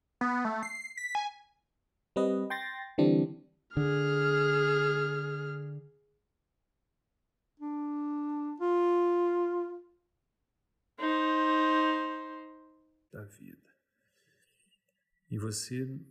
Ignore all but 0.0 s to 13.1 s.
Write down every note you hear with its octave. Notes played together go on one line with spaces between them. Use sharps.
B3
A3
C7
B6
G#5
G3 C4 B4 D#5
G5 C6 A6 A#6
D3 E3 G3 C4 D4
D3 G#4 F6
D4
F4
D#4 C5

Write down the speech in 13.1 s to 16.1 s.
da vida. E você,